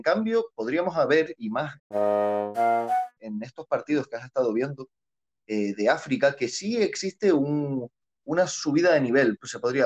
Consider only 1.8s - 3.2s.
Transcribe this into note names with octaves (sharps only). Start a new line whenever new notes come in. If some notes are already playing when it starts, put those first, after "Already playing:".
G#2 D#5
A#2 F5
F#5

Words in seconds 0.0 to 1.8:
cambio, podríamos haber, y más